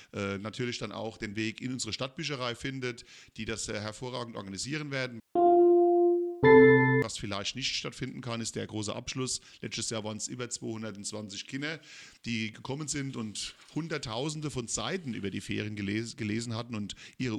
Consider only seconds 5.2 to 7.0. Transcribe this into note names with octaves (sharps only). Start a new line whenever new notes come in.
F4
C3 A4 B5 A6 C7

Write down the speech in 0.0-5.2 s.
äh, natürlich dann auch den Weg in unsere Stadtbücherei findet, die das äh, hervorragend organisieren werden.